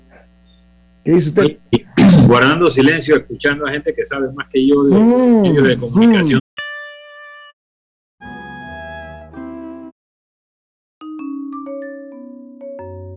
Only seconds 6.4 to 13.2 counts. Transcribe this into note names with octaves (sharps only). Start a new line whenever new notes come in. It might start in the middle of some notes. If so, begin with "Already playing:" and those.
D5
C#2 F#3 B3 G#5
D#2 E5
C4 E4 G4
D#4
C#4
D6
C#5
A6
B3
C#5
F#2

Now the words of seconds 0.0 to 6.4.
¿Qué dice usted? Guardando silencio, escuchando a gente que sabe más que yo de mm, medios de comunicación